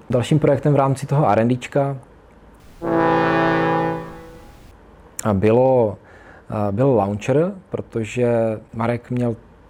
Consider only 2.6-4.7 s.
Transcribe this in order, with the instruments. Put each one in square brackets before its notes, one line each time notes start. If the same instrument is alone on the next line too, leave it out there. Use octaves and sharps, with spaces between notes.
[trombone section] A2 C3 E3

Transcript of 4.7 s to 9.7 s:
bylo, byl launcher, protože Marek měl